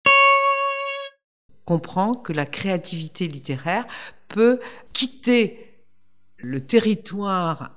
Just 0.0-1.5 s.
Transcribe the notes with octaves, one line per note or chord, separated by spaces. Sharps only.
C#5